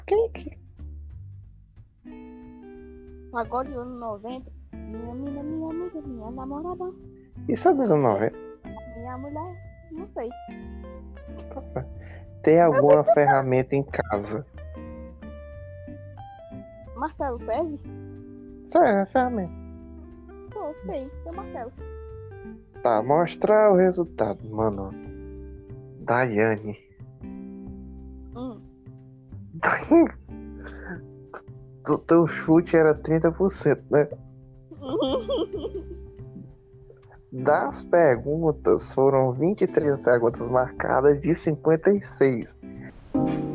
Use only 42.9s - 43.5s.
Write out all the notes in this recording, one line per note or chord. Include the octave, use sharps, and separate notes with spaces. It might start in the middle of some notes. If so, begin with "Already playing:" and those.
D3 F#3 A#3 C4 D#4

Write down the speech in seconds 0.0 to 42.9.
Quem que. Pagode dos anos 90. Minha mina, minha amiga, minha namorada, Isso é dos anos 90? minha mulher. Não sei. Ter alguma ferramenta em casa. Marcelo serve? Isso é ferramenta. Pô, sei. Tem Marcelo. Tá, mostrar o resultado, mano. Daiane. O teu chute era 30%, né? Das perguntas, foram 23 perguntas marcadas de 56.